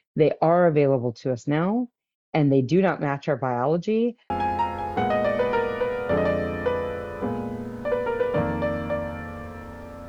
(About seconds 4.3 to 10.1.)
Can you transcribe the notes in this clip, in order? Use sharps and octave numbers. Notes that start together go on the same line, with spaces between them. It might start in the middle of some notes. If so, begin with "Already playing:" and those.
Already playing: F2 F3 G#3 B3 F5 G#5
G#5
A#5
G#5
A#2 G#3 B3 F#5
D#5
D5
B4
A#4
B4
F2 D3 F3 G#3 D5
D#5
D5
B4
A#2 G#3 B3
D5
B4
A#4
B4
F2 D#3 A#3 D5
D5
D5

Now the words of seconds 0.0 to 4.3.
They are available to us now, and they do not match our biology.